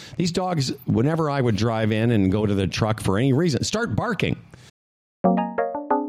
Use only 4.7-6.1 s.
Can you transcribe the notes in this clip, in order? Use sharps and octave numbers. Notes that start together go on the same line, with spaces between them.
F#3 A#3 C4
D#5 G#5 A#5
A#4 C#5 D#5 F5
D4
C4 D4 G#4